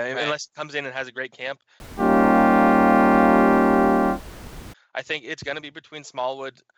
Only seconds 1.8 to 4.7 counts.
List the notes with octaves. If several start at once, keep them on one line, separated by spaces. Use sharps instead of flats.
G3 A#3 C#4 D#4 F4 G4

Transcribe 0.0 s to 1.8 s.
Right. Unless he comes in and has a great camp,